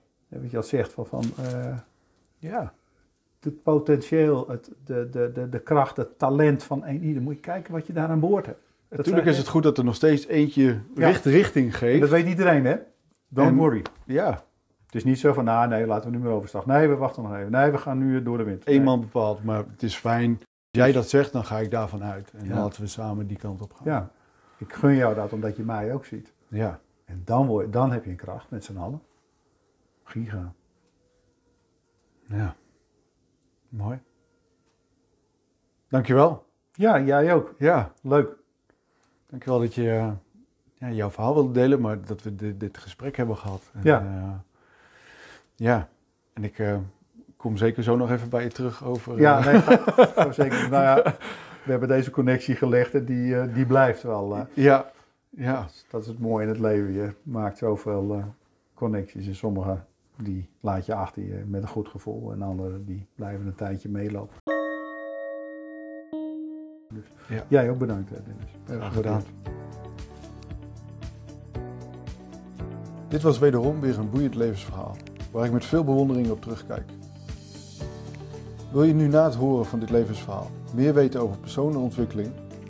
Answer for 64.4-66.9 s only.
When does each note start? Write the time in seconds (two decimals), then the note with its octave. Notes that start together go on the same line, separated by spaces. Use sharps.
64.47 D#4 C#5 E5 A#6
66.13 D#4